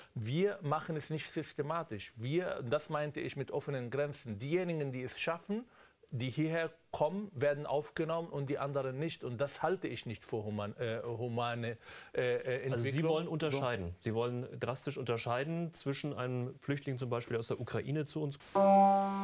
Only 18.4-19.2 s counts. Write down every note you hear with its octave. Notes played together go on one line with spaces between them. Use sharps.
G3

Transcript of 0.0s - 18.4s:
Wir machen es nicht systematisch. Wir, das meinte ich mit offenen Grenzen. Diejenigen, die es schaffen, die hierher kommen, werden aufgenommen und die anderen nicht. Und das halte ich nicht für human, äh, humane äh, Entwicklung. Also Sie wollen unterscheiden. Sie wollen drastisch unterscheiden zwischen einem Flüchtling zum Beispiel, der aus der Ukraine zu uns